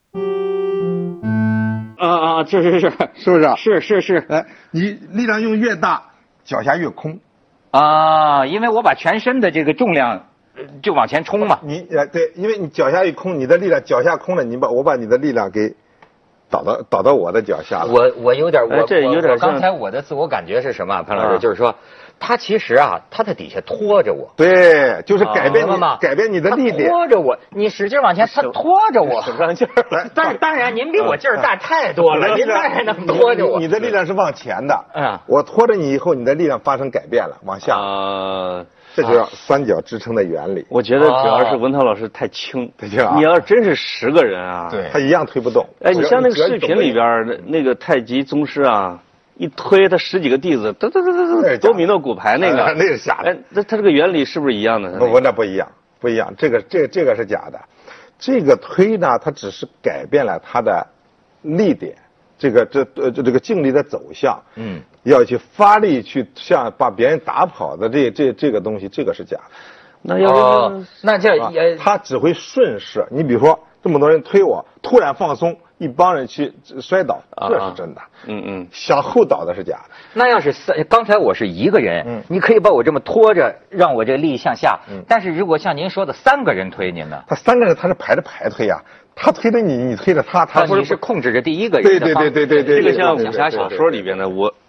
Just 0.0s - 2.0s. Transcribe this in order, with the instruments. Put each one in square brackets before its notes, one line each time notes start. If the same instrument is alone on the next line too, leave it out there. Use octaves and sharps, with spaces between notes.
[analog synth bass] F#3 [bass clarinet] G4
[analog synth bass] F3
[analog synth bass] A2 [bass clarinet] A3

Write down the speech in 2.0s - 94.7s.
啊啊，是是是 是不是？是是是哎，你力量用越大，脚下越空。啊，因为我把全身的这个重量呃就往前冲嘛。你呃对，因为你脚下一空，你的力量脚下空了，你把我把你的力量给导到倒到我的脚下了。我我有点我哎这有点刚才我的自我感觉是什么啊？潘老师啊就是说，他其实啊，他在底下拖着我。对，就是改变你明白吗？改变你的力他点。拖着我，你使劲往前，他拖着我。使上劲儿来 但是当然，您比我劲儿大太多了， 您当然能拖着我。你的力量是往前的。嗯我拖着你以后，你的力量发生改变了，往下。啊。这就叫三角支撑的原理。我觉得主要是文涛老师太轻，太轻啊你要真是十个人啊，对他一样推不动。哎，你像那个视频里边那那个太极宗师啊，一推他十几个弟子，噔噔噔噔噔，那是假的多米诺骨牌那个，那是假的哎，那他这个原理是不是一样的？不不，那不一样，不一样。这个这这个是假的，这个推呢，它只是改变了它的力点，这个这呃这这个劲力的走向。嗯，要去发力去像把别人打跑的这这这个东西，这个是假的。那要那这啊也它只会顺势。你比如说，这么多人推我，突然放松，一帮人去摔倒，啊这是真的。嗯嗯，向后倒的是假的。那要是三，刚才我是一个人，嗯你可以把我这么拖着，让我这力向下。嗯但是如果像您说的三个人推您呢？他三个人他是排着排推呀、他推着你，你推着他，他不他你是控制着第一个对对人的方对对对对，这个像武侠小说里边的，我